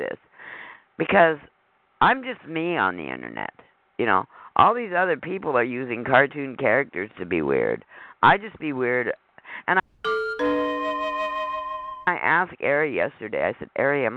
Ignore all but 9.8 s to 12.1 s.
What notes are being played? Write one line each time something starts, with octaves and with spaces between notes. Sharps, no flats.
A4 D6 F6
D4 B4 D#5 C6